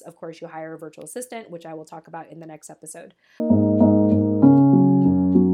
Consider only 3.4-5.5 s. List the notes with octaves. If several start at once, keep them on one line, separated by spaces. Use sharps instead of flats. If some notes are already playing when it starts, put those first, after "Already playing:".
Already playing: A#3 D#4
G#2
G#2
G#2
C#3 C#4
F#3
F#2
F#3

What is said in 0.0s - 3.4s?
of course, you hire a virtual assistant, which I will talk about in the next episode.